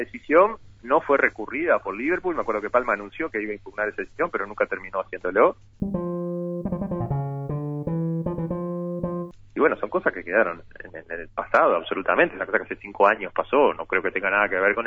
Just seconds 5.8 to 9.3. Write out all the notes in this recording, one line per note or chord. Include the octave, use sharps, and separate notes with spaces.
G3
F3
G3
F3
G3
F3
A#2
C#3
D3
E3
F3
E3
F3
F3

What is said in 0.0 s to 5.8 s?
decisión, no fue recurrida por Liverpool, me acuerdo que Palma anunció que iba a impugnar esa decisión, pero nunca terminó haciéndolo.